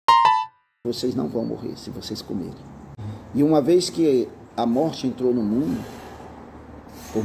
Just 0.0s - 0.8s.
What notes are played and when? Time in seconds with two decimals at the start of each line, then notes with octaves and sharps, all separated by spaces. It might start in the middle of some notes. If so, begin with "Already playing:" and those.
0.08 A#5 C6
0.25 A5 B5